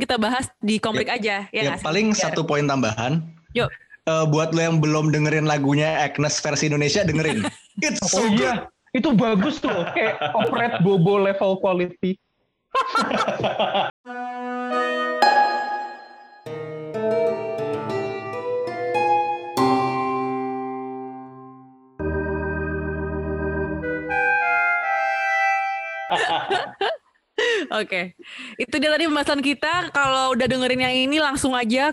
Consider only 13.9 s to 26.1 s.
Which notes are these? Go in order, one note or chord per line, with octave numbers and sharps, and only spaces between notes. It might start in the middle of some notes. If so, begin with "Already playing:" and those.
B3
B3 E4 D#5
G#5
D#3
A3
A#4
G4
D3
A2
G4
B4
F4
G#5
C3 G4 C6
D#2 G3 D#4
B4
G5 G#5
F5
E5 G5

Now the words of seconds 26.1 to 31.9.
Oke, itu dia tadi pembahasan kita. Kalau udah dengerin yang ini langsung aja